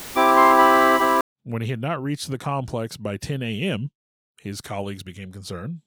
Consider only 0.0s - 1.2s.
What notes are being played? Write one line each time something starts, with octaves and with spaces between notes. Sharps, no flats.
C4 E4 G4 D6
C6
B5
C4 E4 G4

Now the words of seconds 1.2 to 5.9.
When he had not reached the complex by 10 a.m., his colleagues became concerned.